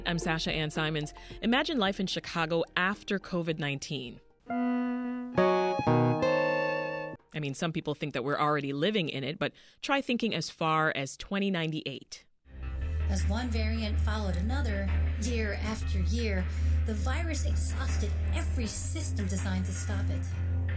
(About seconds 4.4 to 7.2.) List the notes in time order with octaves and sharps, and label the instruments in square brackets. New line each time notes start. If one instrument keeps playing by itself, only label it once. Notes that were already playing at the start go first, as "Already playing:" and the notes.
[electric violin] B3 [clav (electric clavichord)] F5
[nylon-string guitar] F#3 [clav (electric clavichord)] C#5 D#5 [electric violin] G#5
[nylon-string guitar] B2 [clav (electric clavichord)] D#3
[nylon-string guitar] C5 [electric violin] C#5 A5